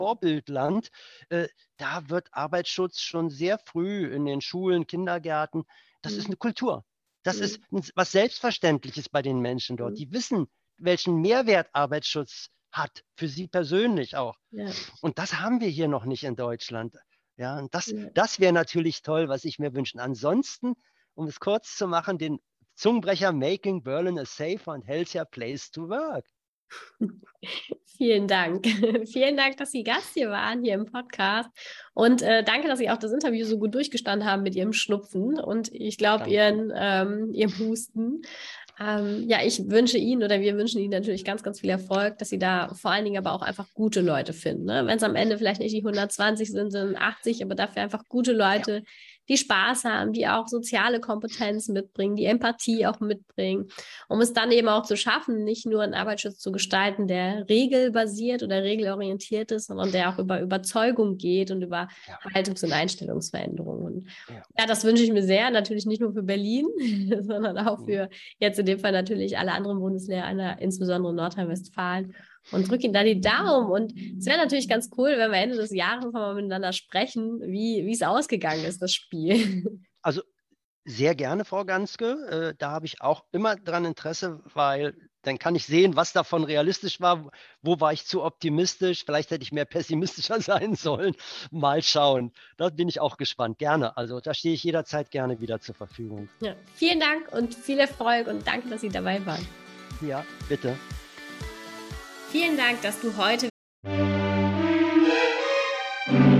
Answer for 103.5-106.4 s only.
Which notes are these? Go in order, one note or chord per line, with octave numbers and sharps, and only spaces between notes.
G2 D4
D#4 E4
A#4 B4 E5 G5 G#5 E6
C#5 C6 D#6 A#6
G5
C#3 G3 B3 C4 D4